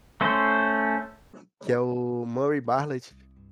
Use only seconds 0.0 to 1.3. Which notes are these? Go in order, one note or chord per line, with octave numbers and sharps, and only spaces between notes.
A3 C#4 C5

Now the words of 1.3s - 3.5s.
que é o Murray Bartlett,